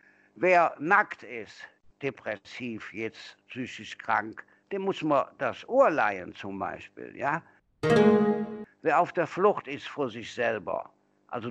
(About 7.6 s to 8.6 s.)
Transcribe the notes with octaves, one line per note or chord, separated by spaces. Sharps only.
D#3
A#3
G#3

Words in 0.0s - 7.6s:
Wer nackt ist, depressiv, jetzt psychisch krank, dem muss man das Ohr leihen zum Beispiel, ja.